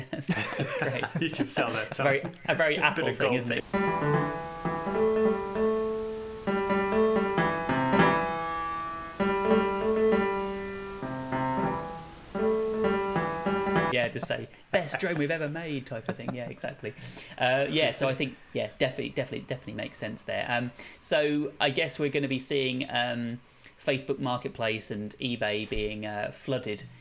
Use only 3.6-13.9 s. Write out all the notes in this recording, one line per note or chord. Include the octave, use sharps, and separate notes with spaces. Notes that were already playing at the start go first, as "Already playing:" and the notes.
G3
E3
D3
E3
E3
G3
A3
A3
G3
A3
G3
G3
A3
G3
E3
C3
G3
E3
G3
A3
G3
A3
A3
G3
C3
C3
G3
E3
G3
A3
A3
G3
E3
G3
G3
E3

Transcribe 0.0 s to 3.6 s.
That's, that's great. You can sell that. It's a very a very Apple of thing, isn't it?